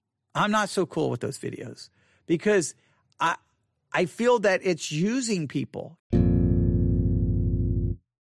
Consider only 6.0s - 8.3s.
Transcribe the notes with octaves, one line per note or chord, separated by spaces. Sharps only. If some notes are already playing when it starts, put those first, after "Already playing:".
G#1 F2 A#2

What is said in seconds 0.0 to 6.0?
I'm not so cool with those videos because I, I feel that it's using people.